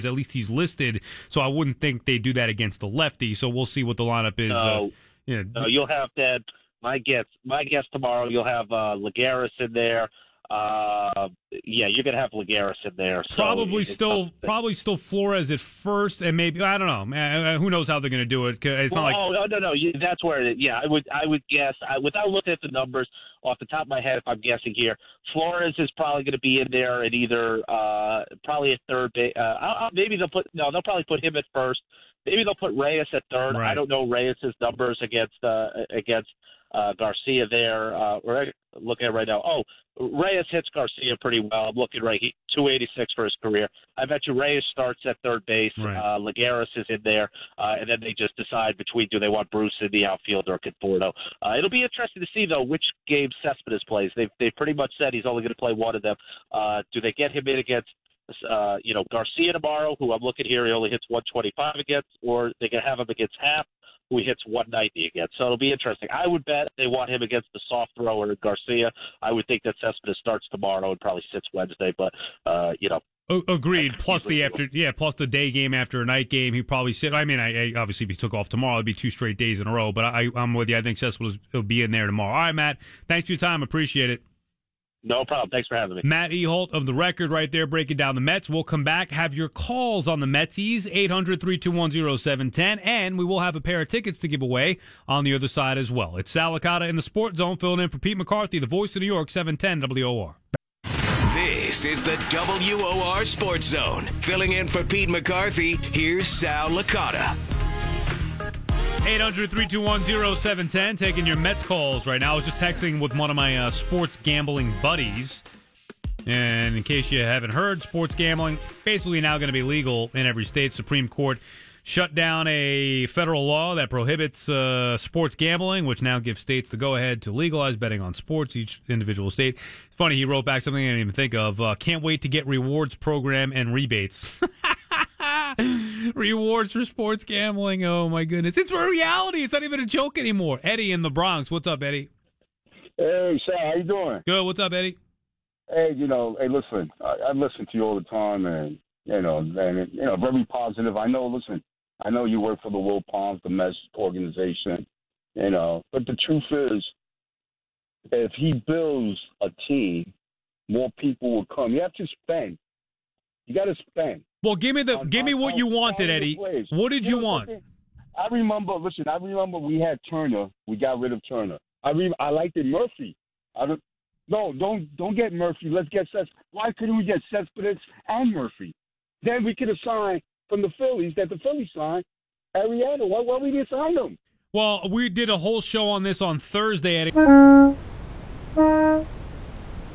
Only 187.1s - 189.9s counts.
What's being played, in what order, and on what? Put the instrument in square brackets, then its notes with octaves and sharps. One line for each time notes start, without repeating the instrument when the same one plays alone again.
[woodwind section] D#4
C#4
D#4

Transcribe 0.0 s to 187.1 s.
At least he's listed. So I wouldn't think they do that against the lefty. So we'll see what the lineup is. No, uh, yeah. no you'll have that. My guess, my guess tomorrow, you'll have uh, Lagares in there. Uh, yeah, you're gonna have Lagares in there. So probably still, probably still Flores at first, and maybe I don't know. Uh, who knows how they're gonna do it? It's well, not like oh no, no, no. That's where it, yeah, I would, I would guess I, without looking at the numbers off the top of my head. If I'm guessing here, Flores is probably gonna be in there at either uh, probably a third base. Uh, maybe they'll put no, they'll probably put him at first. maybe they'll put Reyes at third. Right. I don't know Reyes's numbers against uh, against uh, Garcia there. Uh, we're looking at right now. Oh, Reyes hits Garcia pretty well. I'm looking right, he, 286 for his career. I bet you Reyes starts at third base. Right. Uh, Lagares is in there, uh, and then they just decide between do they want Bruce in the outfield or Conforto. Uh, it'll be interesting to see though which game Cespedes plays. They've they've pretty much said he's only going to play one of them. Uh, do they get him in against? Uh, you know Garcia tomorrow, who I'm looking here, he only hits 125 against, or they can have him against Happ, who he hits 190 against. So it'll be interesting. I would bet they want him against the soft thrower Garcia. I would think that Cespedes starts tomorrow and probably sits Wednesday, but uh, you know O- agreed. Plus the after, yeah, plus the day game after a night game. He probably sit. I mean, I, I obviously if he took off tomorrow, it'd be two straight days in a row. But I, I'm with you. I think Cespedes will be in there tomorrow. All right, Matt. Thanks for your time. Appreciate it. No problem. Thanks for having me. Matt Ehalt of the record right there breaking down the Mets. We'll come back, have your calls on the Metsies, 800-321-0710, and we will have a pair of tickets to give away on the other side as well. It's Sal Licata in the Sports Zone filling in for Pete McCarthy, the voice of New York, 710 WOR. This is the WOR Sports Zone. Filling in for Pete McCarthy, here's Sal Licata. 800-321-0710, taking your Mets calls right now. I was just texting with one of my uh, sports gambling buddies. And in case you haven't heard, sports gambling basically now going to be legal in every state. Supreme Court shut down a federal law that prohibits uh, sports gambling, which now gives states the go ahead to legalize betting on sports, each individual state. It's funny, he wrote back something I didn't even think of. Uh, can't wait to get rewards program and rebates. rewards for sports gambling. Oh my goodness. It's a reality. It's not even a joke anymore. Eddie in the Bronx. What's up, Eddie? Hey, Sal, how you doing? Good. What's up, Eddie? Hey, you know, hey, listen, I, I listen to you all the time, and you know, and you know, very positive. I know, listen, I know you work for the Wilpons, the Mets organization, you know, but the truth is, if he builds a team, more people will come. You have to spend. You got to spend. Well, give me the on- give me what on you wanted, Eddie. players. What did you know, want? I remember. Listen, I remember we had Turner. We got rid of Turner. I re- I liked it Murphy. I don't. No, don't don't get Murphy. Let's get Cespedes. Why couldn't we get Cespedes and Murphy? Then we could have signed from the Phillies that the Phillies signed Arrieta. Why why we didn't sign them? Well, we did a whole show on this on Thursday, Eddie.